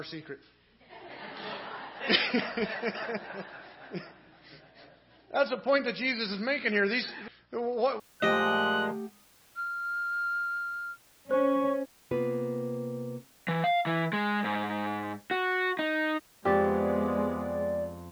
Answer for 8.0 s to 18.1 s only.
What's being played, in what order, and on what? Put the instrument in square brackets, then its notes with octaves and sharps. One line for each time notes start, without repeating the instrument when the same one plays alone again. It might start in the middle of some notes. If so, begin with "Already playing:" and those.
[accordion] A#2 F3 G#3 [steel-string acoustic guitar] A3 G4 F#5 [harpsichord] D#5 [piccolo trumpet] F#6
[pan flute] F6
[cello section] C#4 [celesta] C5 [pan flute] C#6
[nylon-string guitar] C3 A#3 B3 F4 B4
[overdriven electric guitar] E3
F5
E3
G#3
G#2
F#4
D#4
[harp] F2 A6 [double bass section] G#3 B3 [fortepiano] G4 [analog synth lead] D5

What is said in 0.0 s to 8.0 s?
secret. That's the point that Jesus is making here. These, what,